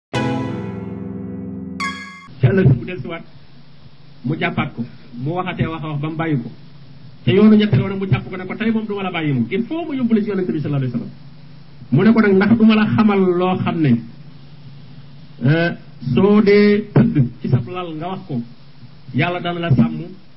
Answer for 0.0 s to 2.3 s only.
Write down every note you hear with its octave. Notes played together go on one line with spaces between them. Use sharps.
D1 C3 G#3 A3 C4 E4 B4 G#5
F2 G3 B3
C#6 G#6 C7